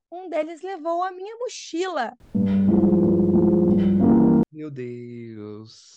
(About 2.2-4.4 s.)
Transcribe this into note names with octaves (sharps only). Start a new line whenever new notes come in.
G2
F3 G#3 E4
G2
F3 G#3 E4
G2
E3 G3 A#3 C#4